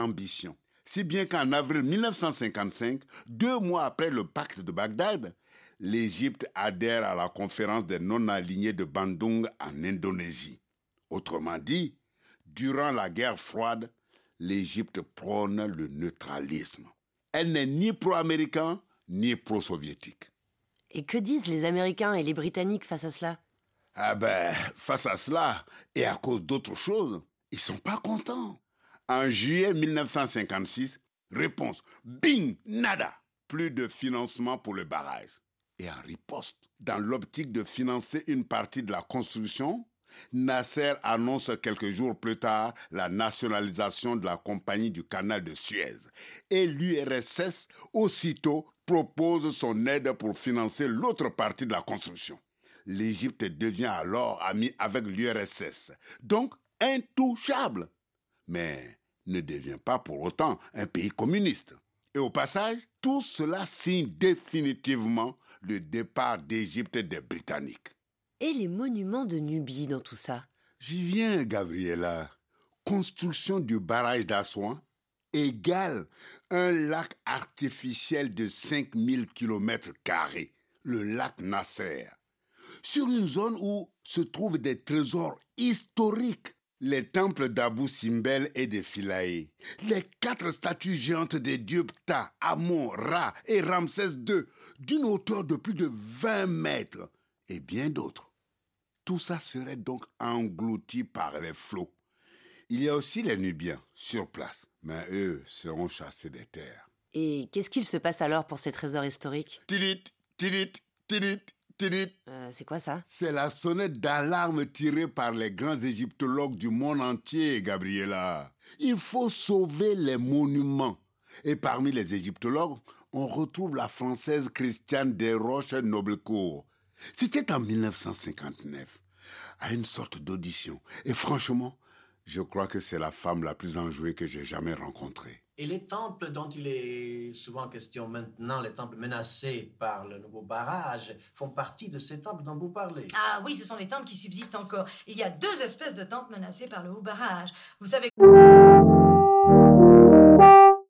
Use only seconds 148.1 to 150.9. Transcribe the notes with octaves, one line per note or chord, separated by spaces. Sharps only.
F2 D#3 A3 G4
G4
D#2 D#3 G3 A#3
F4
D#4
G4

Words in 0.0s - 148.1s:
ambitions. Si bien qu'en avril 1955, deux mois après le pacte de Bagdad, l'Égypte adhère à la conférence des non-alignés de Bandung en Indonésie. Autrement dit, durant la guerre froide, l'Égypte prône le neutralisme. Elle n'est ni pro-américain ni pro-soviétique. Et que disent les Américains et les Britanniques face à cela? Ah ben, face à cela, et à cause d'autres choses, ils sont pas contents. En juillet 1956, réponse, bing, nada, plus de financement pour le barrage. Et en riposte, dans l'optique de financer une partie de la construction, Nasser annonce quelques jours plus tard la nationalisation de la compagnie du canal de Suez. Et l'URSS, aussitôt, propose son aide pour financer l'autre partie de la construction. L'Égypte devient alors amie avec l'URSS, donc intouchable, mais ne devient pas pour autant un pays communiste. Et au passage, tout cela signe définitivement le départ d'Égypte des Britanniques. Et les monuments de Nubie dans tout ça? J'y viens, Gabriela. Construction du barrage d'Assouan égale un lac artificiel de 5000 km carrés, le lac Nasser, sur une zone où se trouvent des trésors historiques les temples d'Abu Simbel et de Philae, les quatre statues géantes des dieux Ptah, Amon, Ra et Ramsès II, d'une hauteur de plus de 20 mètres, et bien d'autres. Tout ça serait donc englouti par les flots. Il y a aussi les Nubiens sur place, mais eux seront chassés des terres. Et qu'est-ce qu'il se passe alors pour ces trésors historiques? Tilit, tilit, tilit. Euh, c'est quoi ça? C'est la sonnette d'alarme tirée par les grands égyptologues du monde entier, Gabriela. Il faut sauver les monuments. Et parmi les égyptologues, on retrouve la française Christiane Desroches Noblecourt. C'était en 1959, à une sorte d'audition. Et franchement, je crois que c'est la femme la plus enjouée que j'ai jamais rencontrée. Et les temples dont il est souvent question maintenant, les temples menacés par le nouveau barrage, font partie de ces temples dont vous parlez. Ah oui, ce sont les temples qui subsistent encore. Il y a deux espèces de temples menacés par le haut barrage. Vous savez